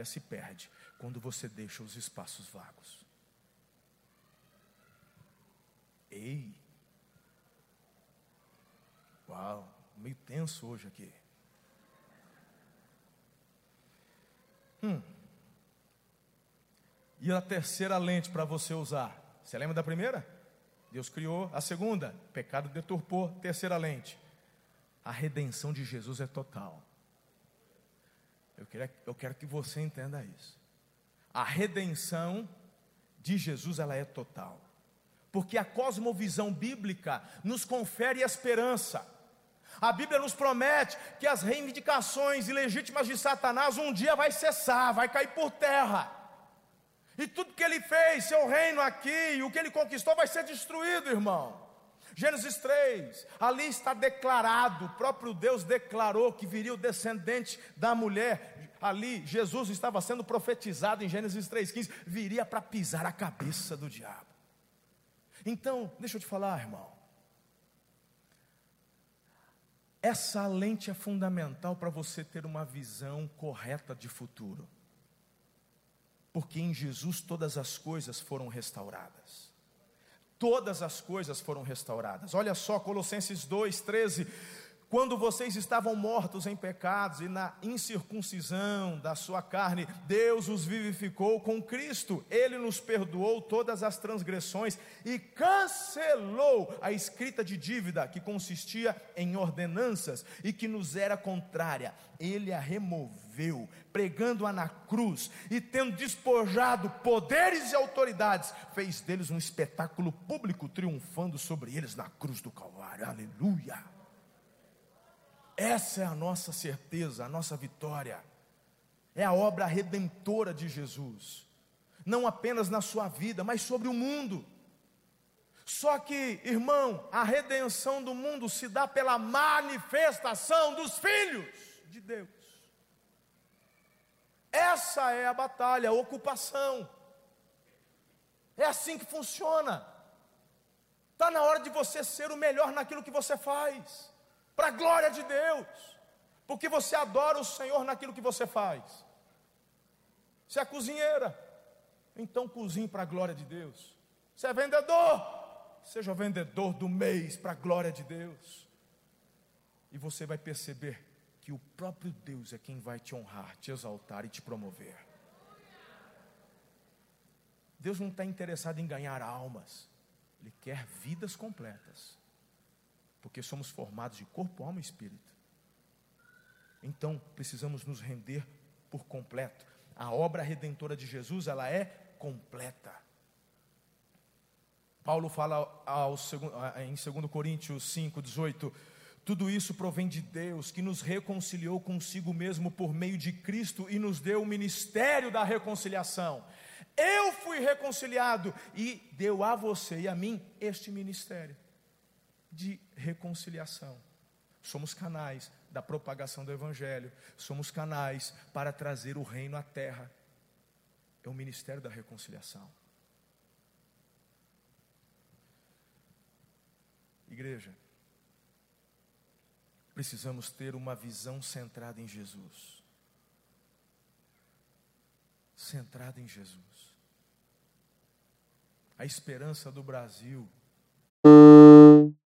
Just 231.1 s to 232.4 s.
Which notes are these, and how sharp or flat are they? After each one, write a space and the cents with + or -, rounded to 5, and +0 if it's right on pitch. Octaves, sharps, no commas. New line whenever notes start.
D3 +30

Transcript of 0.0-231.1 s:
se perde quando você deixa os espaços vagos. Ei, Uau, meio tenso hoje aqui. Hum. E a terceira lente para você usar? Você lembra da primeira? Deus criou. A segunda, pecado deturpou. Terceira lente. A redenção de Jesus é total. Eu quero, eu quero que você entenda isso. A redenção de Jesus ela é total. Porque a cosmovisão bíblica nos confere esperança. A Bíblia nos promete que as reivindicações ilegítimas de Satanás um dia vai cessar, vai cair por terra. E tudo que ele fez, seu reino aqui, o que ele conquistou vai ser destruído, irmão. Gênesis 3, ali está declarado, o próprio Deus declarou que viria o descendente da mulher. Ali, Jesus estava sendo profetizado em Gênesis 3,15, viria para pisar a cabeça do diabo. Então, deixa eu te falar, irmão. Essa lente é fundamental para você ter uma visão correta de futuro. Porque em Jesus todas as coisas foram restauradas. Todas as coisas foram restauradas. Olha só, Colossenses 2,13 quando vocês estavam mortos em pecados e na incircuncisão da sua carne, Deus os vivificou com Cristo. Ele nos perdoou todas as transgressões e cancelou a escrita de dívida que consistia em ordenanças e que nos era contrária. Ele a removeu, pregando-a na cruz e tendo despojado poderes e autoridades, fez deles um espetáculo público, triunfando sobre eles na cruz do Calvário. Aleluia! Essa é a nossa certeza, a nossa vitória. É a obra redentora de Jesus, não apenas na sua vida, mas sobre o mundo. Só que, irmão, a redenção do mundo se dá pela manifestação dos filhos de Deus. Essa é a batalha, a ocupação. É assim que funciona. Está na hora de você ser o melhor naquilo que você faz para a glória de Deus, porque você adora o Senhor naquilo que você faz. Você é cozinheira, então cozinhe para a glória de Deus. Você é vendedor, seja vendedor do mês para a glória de Deus. E você vai perceber que o próprio Deus é quem vai te honrar, te exaltar e te promover. Deus não está interessado em ganhar almas, Ele quer vidas completas porque somos formados de corpo, alma e espírito. Então, precisamos nos render por completo. A obra redentora de Jesus, ela é completa. Paulo fala em 2 Coríntios 5, 18: Tudo isso provém de Deus, que nos reconciliou consigo mesmo por meio de Cristo e nos deu o ministério da reconciliação. Eu fui reconciliado e deu a você e a mim este ministério de reconciliação. Somos canais da propagação do Evangelho, somos canais para trazer o reino à terra. É o ministério da reconciliação. Igreja, precisamos ter uma visão centrada em Jesus. Centrada em Jesus. A esperança do Brasil